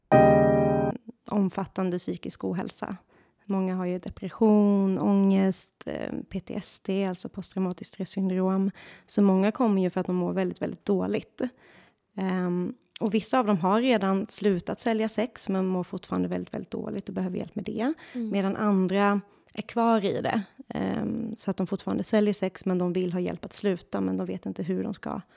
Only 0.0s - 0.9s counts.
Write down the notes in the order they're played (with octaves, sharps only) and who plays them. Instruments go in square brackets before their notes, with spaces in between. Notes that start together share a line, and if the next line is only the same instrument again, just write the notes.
[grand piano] D#2 C#3 G3 D#5 G5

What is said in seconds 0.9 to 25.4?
omfattande psykisk ohälsa. Många har ju depression, ångest, eh, PTSD, alltså posttraumatiskt stressyndrom. Så många kommer ju för att de mår väldigt, väldigt dåligt. Um, och vissa av dem har redan slutat sälja sex, men mår fortfarande väldigt, väldigt dåligt och behöver hjälp med det. Mm. Medan andra är kvar i det. Um, så att de fortfarande säljer sex, men de vill ha hjälp att sluta, men de vet inte hur de ska